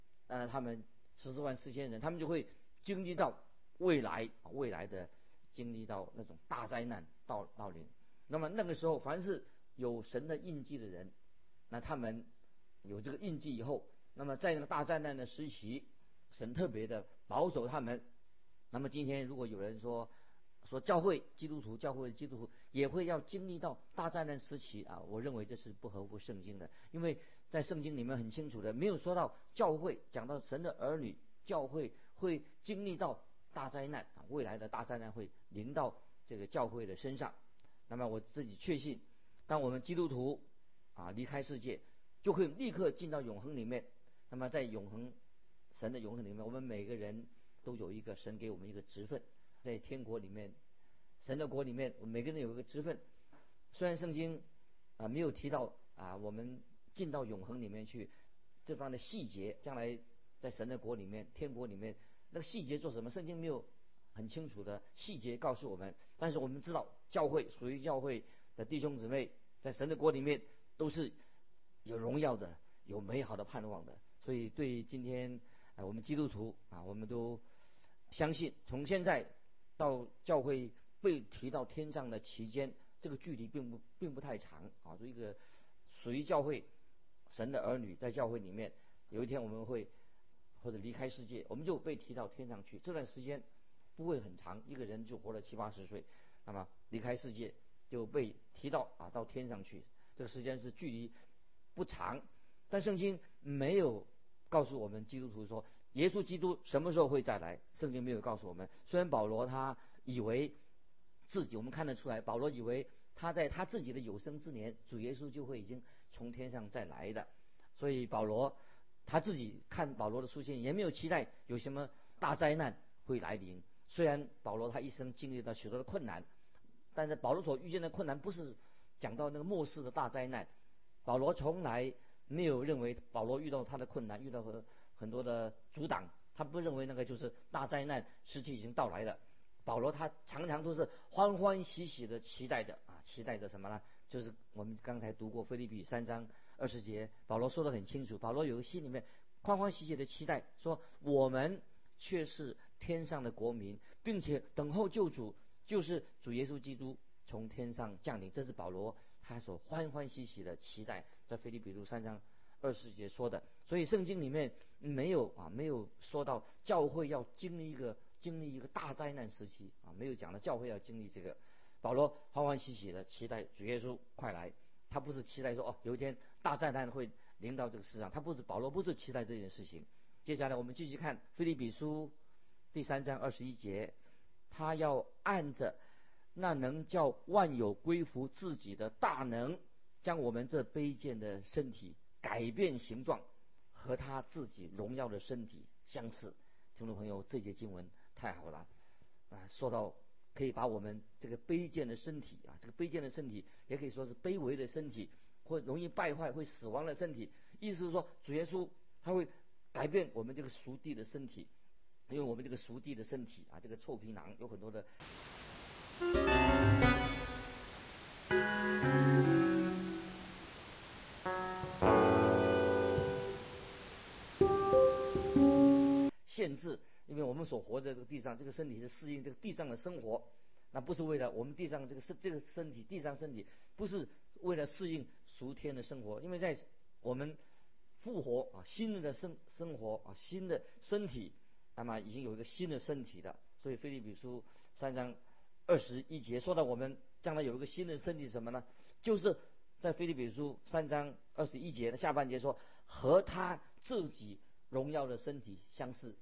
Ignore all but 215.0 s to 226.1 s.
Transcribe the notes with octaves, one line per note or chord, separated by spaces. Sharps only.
F4
B1 C#4 G4 D#5
C3 F#4 A5
B1 C#4
G#2 G4
E1 B3
G#3 F#4 B4
C#3 C4
F#3 E4
F#3
F#2 A2 G4 B4
G4
C5
G4
C#4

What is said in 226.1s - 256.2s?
限制。因为我们所活在这个地上，这个身体是适应这个地上的生活，那不是为了我们地上这个身这个身体地上身体不是为了适应熟天的生活。因为在我们复活啊，新的生生活啊，新的身体，那么已经有一个新的身体的。所以菲利比书三章二十一节说到我们将来有一个新的身体什么呢？就是。在菲利比书三章二十一节的下半节说，和他自己荣耀的身体相似。